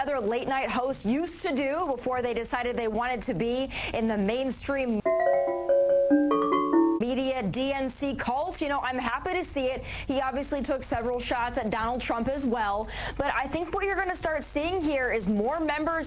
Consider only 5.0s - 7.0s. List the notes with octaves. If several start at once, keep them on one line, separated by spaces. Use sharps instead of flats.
F#4 E5
F5
C#5
G5
F4 G5
C#5
C#5
D4
A4 C#6
D6
F#4 C#6
E4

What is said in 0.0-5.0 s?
other late night hosts used to do before they decided they wanted to be in the mainstream